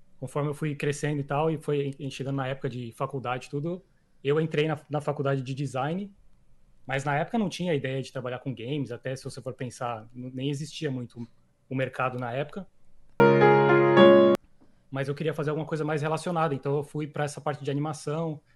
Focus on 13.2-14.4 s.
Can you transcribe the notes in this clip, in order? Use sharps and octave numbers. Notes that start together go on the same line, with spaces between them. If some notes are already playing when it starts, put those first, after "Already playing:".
Already playing: C#3 G#3 C#4 F4 A#4
G#4
F4
A#2 G#3 C#4 C#5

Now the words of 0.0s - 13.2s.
conforme eu fui crescendo e tal, e foi chegando na época de faculdade e tudo, eu entrei na, na faculdade de design, mas na época não tinha ideia de trabalhar com games, até se você for pensar, nem existia muito o mercado na época.